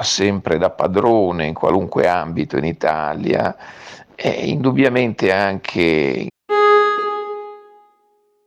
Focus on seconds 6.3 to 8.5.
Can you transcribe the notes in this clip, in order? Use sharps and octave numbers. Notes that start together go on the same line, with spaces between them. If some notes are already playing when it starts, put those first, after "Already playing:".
G#4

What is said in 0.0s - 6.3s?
sempre da padrone in qualunque ambito in Italia, indubbiamente anche in